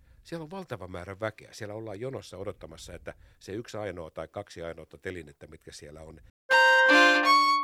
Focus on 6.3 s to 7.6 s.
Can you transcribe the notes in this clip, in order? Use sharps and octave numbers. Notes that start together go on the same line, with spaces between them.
C5 A#5
D4 F4
C#6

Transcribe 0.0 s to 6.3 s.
Siellä on valtava määrä väkeä. Siellä ollaan jonossa odottamassa, että se yksi ainoa tai kaksi ainoa telinettä, mitkä siellä on,